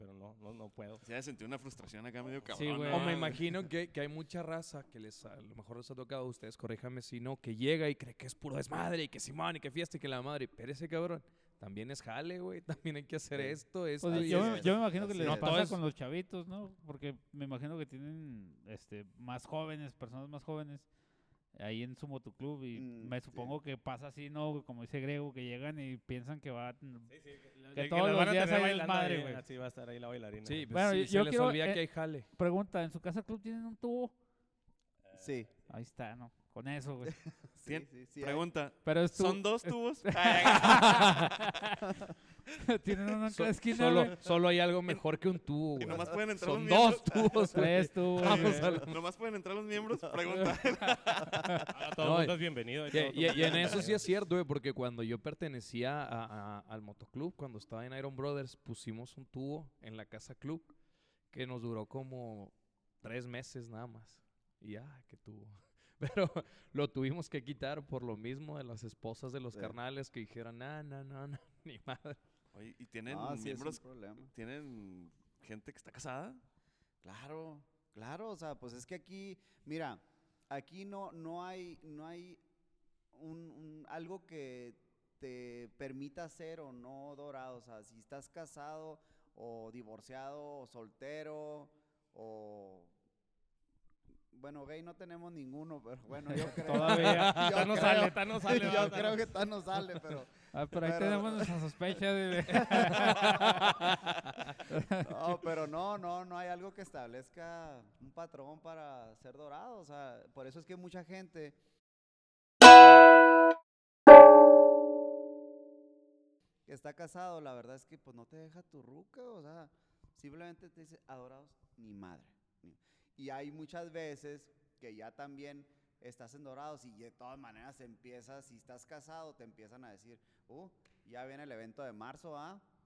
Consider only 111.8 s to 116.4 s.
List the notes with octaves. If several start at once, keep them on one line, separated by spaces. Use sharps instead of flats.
E4 B4 E5 F#5
D4 D#4 G#4 C#5 D5 A5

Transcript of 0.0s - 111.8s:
pero no, no, no puedo. Se ha sentido una frustración acá medio cabrón. Sí, güey. O me ¿no? imagino que, que hay mucha raza que les a lo mejor les ha tocado a ustedes, corríjame si no, que llega y cree que es puro desmadre y que Simón y que fiesta y que la madre. Pero ese cabrón también es jale, güey. También hay que hacer Sí. esto, Pues esto. y yo, me, yo me imagino que les es. pasa con es- los chavitos, ¿no? Porque me imagino que tienen este, más jóvenes, personas más jóvenes, ahí en su motoclub y Mm, me sí. supongo que pasa así, ¿no? Como dice Grego, que llegan y piensan que va... Que todos las los van a días hay desmadre, güey. Así va a estar ahí la bailarina. Sí, pues Bueno, sí, yo- se yo les quiero, olvida eh, que hay jale. Pregunta, ¿en su casa club tienen un tubo? Sí, Ahí está, ¿no? Con eso, güey. sí, sí, sí. Pregunta, Pero es tu- ¿son dos tubos? tienen uno en So- cada esquina, solo, güey. solo hay algo mejor que un tubo, Y güey. nomás pueden entrar Son los dos miembros. tubos, güey. Tres tubos, Vamos a la- ¿Nomás pueden entrar los miembros? Pregunta. Ah, todo el No, mundo y- es bienvenido. y Y, y- y en eso sí es cierto, güey, porque cuando yo pertenecía a- a- al motoclub, cuando estaba en Iron Brothers, pusimos un tubo en la casa club que nos duró como tres meses nada más. Y ya, qué tubo. Pero lo tuvimos que quitar por lo mismo de las esposas de los Sí. carnales que dijeron, no, no, no, no, ni madre. Oye, ¿y tienen No, sí es un miembros? problema. ¿Tienen gente que está casada? Claro, claro, o sea, pues es que aquí, mira, aquí no, no hay, no hay un, un- algo que te permita ser o no dorado, o sea, si estás casado o divorciado o soltero o bueno, gay no tenemos ninguno, pero bueno, yo creo. Todavía. yo Esta no creo- sale, esta no sale, Yo creo que esta no sale, pero Ah, pero ahí Pero- tenemos nuestra sospecha de... No, pero no, no, no hay algo que establezca un patrón para ser dorado. O sea, por eso es que mucha gente